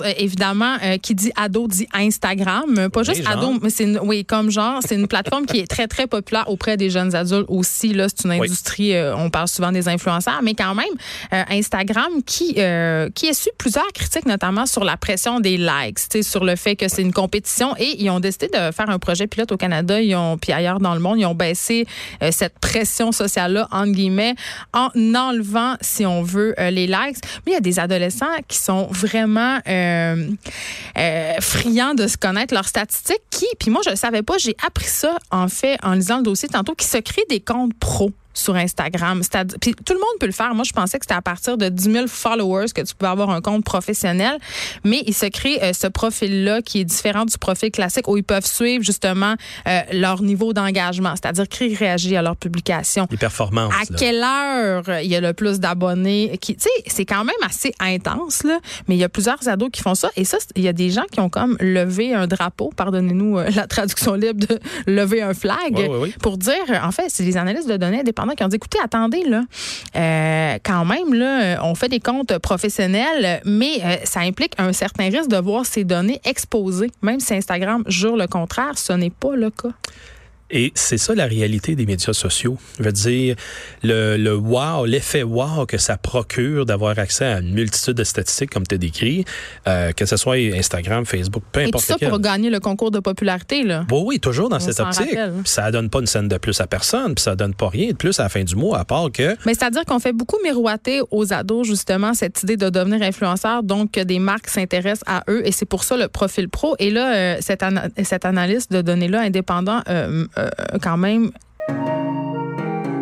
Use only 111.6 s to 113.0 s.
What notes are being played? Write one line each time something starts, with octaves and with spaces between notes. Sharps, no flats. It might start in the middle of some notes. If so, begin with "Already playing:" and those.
Already playing: D#5
A#2 C#3
A#5
C#3 E3
A#5
A#4
E3 G#3 G5
C#3 E3 G4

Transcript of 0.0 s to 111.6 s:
Euh, évidemment, euh, qui dit ado dit Instagram. Pas Oui, juste genre. ado, mais c'est une, oui, comme genre, c'est une plateforme qui est très, très populaire auprès des jeunes adultes aussi. Là, c'est une Oui. industrie, euh, on parle souvent des influenceurs, mais quand même, Instagram qui, qui a su plusieurs critiques, notamment sur la pression des likes, sur le fait que c'est une compétition et ils ont décidé de faire un projet pilote au Canada, ils ont, puis ailleurs dans le monde, ils ont baissé euh, cette pression sociale-là, en enlevant, si on veut, euh, les likes. Mais il y a des adolescents qui sont vraiment euh, friands de se connaître leurs statistiques qui, puis moi, je ne savais pas, j'ai appris ça, en fait, en lisant le dossier tantôt, qui se créent des comptes pro. Sur Instagram. Puis tout le monde peut le faire. Moi, je pensais que c'était à partir de 10 000 followers que tu pouvais avoir un compte professionnel. Mais il se crée euh, ce profil-là qui est différent du profil classique où ils peuvent suivre justement euh, leur niveau d'engagement, c'est-à-dire qui réagit à leurs publications. Les performances. À là. quelle heure il y a le plus d'abonnés? Qui, tu sais, c'est quand même assez intense, là. Mais il y a plusieurs ados qui font ça. Et ça, il y a des gens qui ont comme levé un drapeau, pardonnez-nous euh, la traduction libre de lever un flag, pour dire, en fait, c'est les analystes de données qui ont dit, écoutez, attendez, là, euh, quand même, là, on fait des comptes professionnels, mais euh, ça implique un certain risque de voir ces données exposées. Même si Instagram jure le contraire, ce n'est pas le cas. Et c'est ça la réalité des médias sociaux. Je veux dire, le, le wow, l'effet wow que ça procure d'avoir accès à une multitude de statistiques comme tu as décrit, euh, que ce soit Instagram, Facebook, peu Et tout importe ça lequel. pour gagner le concours de popularité, là. Oui, oui, toujours dans On cette optique. Puis ça donne pas une scène de plus à personne, puis ça donne pas rien de plus à la fin du mois, à part que Mais c'est-à-dire qu'on fait beaucoup miroiter aux ados, justement, cette idée de devenir influenceur, donc que des marques s'intéressent à eux, et c'est pour ça le profil pro. Et là, euh, cet, cet analyste de données-là, indépendant, euh, euh, quand même